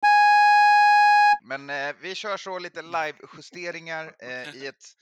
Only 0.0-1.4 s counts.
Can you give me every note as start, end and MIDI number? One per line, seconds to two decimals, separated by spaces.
0.03 1.32 80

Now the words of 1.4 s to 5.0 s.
Men eh, vi kör så lite live-justeringar eh, i ett,